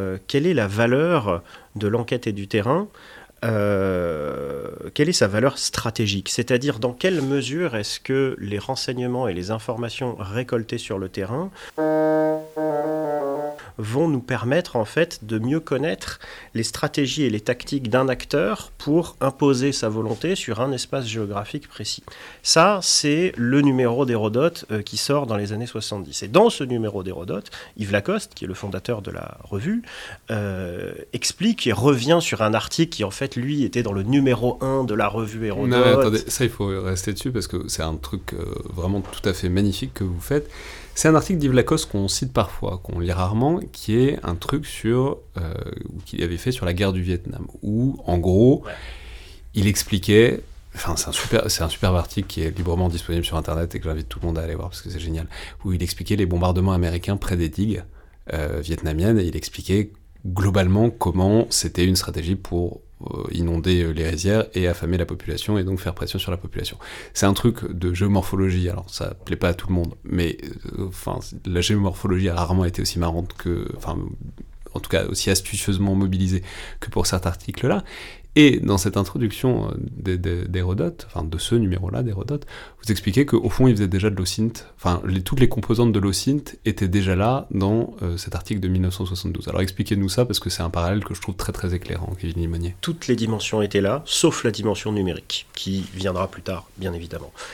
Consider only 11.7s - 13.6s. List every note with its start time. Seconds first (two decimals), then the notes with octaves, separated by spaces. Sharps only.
11.78 D#3
12.57 D#3
12.70 D3
12.83 D#3
13.04 D3
13.20 C#3
13.36 D3